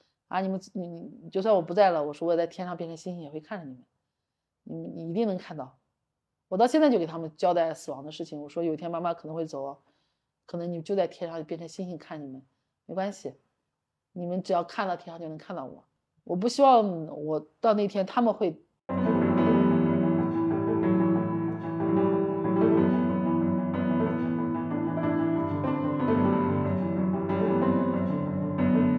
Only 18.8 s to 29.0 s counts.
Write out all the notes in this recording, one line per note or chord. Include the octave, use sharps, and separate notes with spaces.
F#2 C4
B3
E3 A3
G3
F#2 F#3
G3
E3 B3
A3
F#2 G3
E3
F#2
E3
A2
E3
A2 G3
E3 A3
A2 F#3
E3 F#3
A2
E3
A2
E3
A2 G3
F#3
E3 G3
A2
E3
A2 F#3
G3
E3 A3
A3
F#2 B3
E3
F#2 B3
E3
F#2
E3
F#2 B3
E3
A3
A2 B3
E3
A2
E3
A2 D4
E3
E4
A2 D4
E3
G2
D3
C4
G2 D4
D3 C4
G2 B3
A3
D3 F#3
G3
G2
D3
F#2
E3
F#2 F#3
E3 G3
F#2 G3
E3 A3
B3
F#2 C4
E3
F#2
D3
F#2
D3
F#2 B3
D3 A3